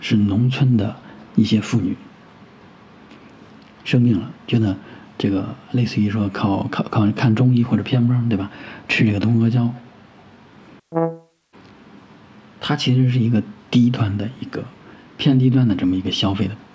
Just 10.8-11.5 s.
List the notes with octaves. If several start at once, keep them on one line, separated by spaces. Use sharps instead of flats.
E3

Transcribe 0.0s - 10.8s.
是农村的一些妇女，生病了，觉得这个类似于说靠靠靠看中医或者偏方，对吧？吃这个东阿胶，